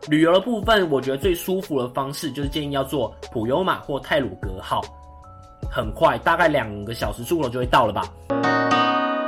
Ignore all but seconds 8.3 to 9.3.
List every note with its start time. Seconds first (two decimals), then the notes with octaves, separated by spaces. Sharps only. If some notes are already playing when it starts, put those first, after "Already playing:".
Already playing: A#2 B3 C#4
8.43 D#4 F#4
8.71 B3 D#4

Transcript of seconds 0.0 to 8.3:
旅游的部分，我觉得最舒服的方式就是建议要坐普悠玛或泰鲁格号，很快，大概两个小时出头就会到了吧。